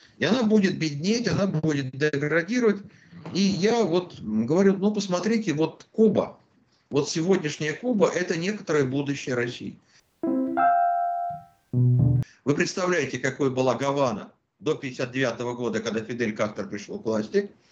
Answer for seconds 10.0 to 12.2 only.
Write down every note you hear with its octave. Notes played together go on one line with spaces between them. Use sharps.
C4 E4
F5 G5 E6
B2
E2 B2 D3